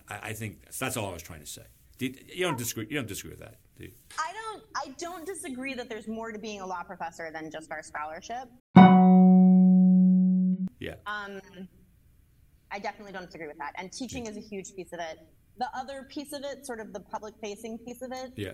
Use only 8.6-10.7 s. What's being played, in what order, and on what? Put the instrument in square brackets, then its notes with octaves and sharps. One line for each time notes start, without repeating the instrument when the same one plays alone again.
[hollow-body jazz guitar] F#3 F#5 B5